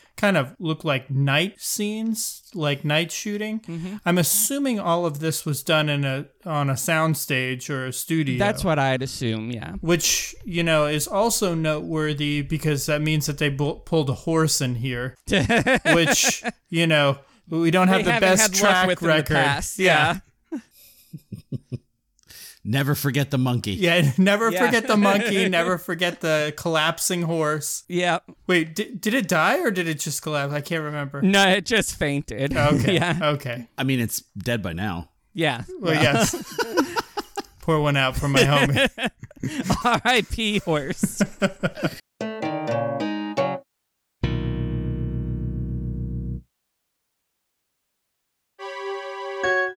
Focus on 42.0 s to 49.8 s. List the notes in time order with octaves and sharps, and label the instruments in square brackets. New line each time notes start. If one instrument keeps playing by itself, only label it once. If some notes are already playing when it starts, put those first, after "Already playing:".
[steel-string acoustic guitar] A3
D3 D#3
A#2 C#3
G#3 D#4
C#3 F#3
[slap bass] B1 A#2 D#3
[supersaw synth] G4 C#5 B5
[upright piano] F#4 [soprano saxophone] C#5 [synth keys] G#6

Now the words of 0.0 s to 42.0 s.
Kind of look like night scenes, like night shooting. Mm-hmm. I'm assuming all of this was done in a on a soundstage or a studio. That's what I'd assume, yeah. which you know is also noteworthy because that means that they bu- pulled a horse in here, which you know we don't have They the best track with in the record. past, yeah. Never forget the monkey. Yeah, never Yeah. forget the monkey. Never forget the collapsing horse. Yeah. Wait, did, did it die or did it just collapse? I can't remember. No, it just fainted. Okay. yeah. Okay. I mean, it's dead by now. Yeah. Well, yes. Pour one out for my homie. R.I.P. horse.